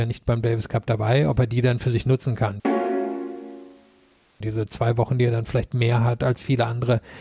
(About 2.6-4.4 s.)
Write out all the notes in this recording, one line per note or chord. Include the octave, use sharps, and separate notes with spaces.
A3 C#4 F4 F#4 A#4